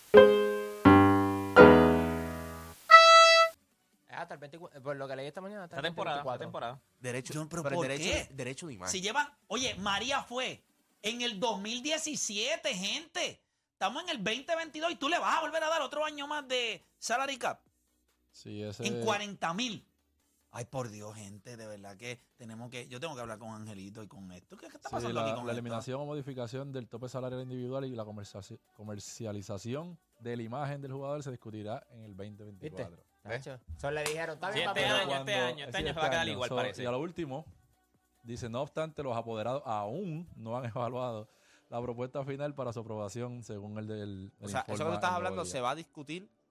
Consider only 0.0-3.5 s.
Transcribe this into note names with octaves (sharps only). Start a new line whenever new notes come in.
G#3 C5
G2
E2 G#3 D#4 B4 F6
E5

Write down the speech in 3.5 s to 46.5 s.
Es hasta el 24. Por lo que leí esta mañana, hasta el temporada, esta 24. temporada. Derecho, Yo, pero el ¿por derecho, qué? derecho de imagen. Si llevan, oye, María fue en el 2017, gente. Estamos en el 2022 y tú le vas a volver a dar otro año más de salary cap Sí, ese, en 40 mil. Ay, por Dios, gente, de verdad que tenemos que. Yo tengo que hablar con Angelito y con esto. ¿Qué, qué está sí, pasando la, aquí con la esto? eliminación o modificación del tope salarial individual y la comercialización- de la imagen del jugador se discutirá en el ¿Viste? 2024. Tacho. Eso le dijeron, está Sí, bien, este año, Cuando- este año, este año se va a quedar igual, So, parece. Y a lo último, dice, no obstante, los apoderados aún no han evaluado la propuesta final para su aprobación según el del... O sea, eso que tú estás hablando se va a discutir